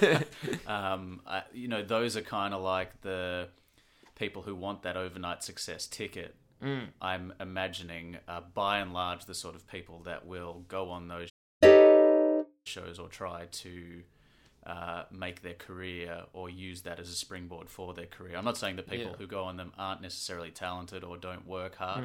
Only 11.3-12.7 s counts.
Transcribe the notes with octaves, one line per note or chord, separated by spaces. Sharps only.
D#4 G4 A4 B4 C#5 D#5